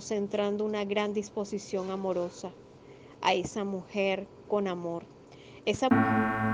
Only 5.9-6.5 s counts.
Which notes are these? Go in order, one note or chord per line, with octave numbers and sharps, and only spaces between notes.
A2